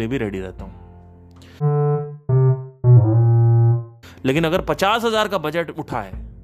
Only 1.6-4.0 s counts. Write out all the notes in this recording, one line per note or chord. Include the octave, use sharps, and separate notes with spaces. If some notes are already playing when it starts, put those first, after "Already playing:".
Already playing: D3
C3
B2
G#2
A2
A#2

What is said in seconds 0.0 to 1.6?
लिए भी रेडी रहता हूँ।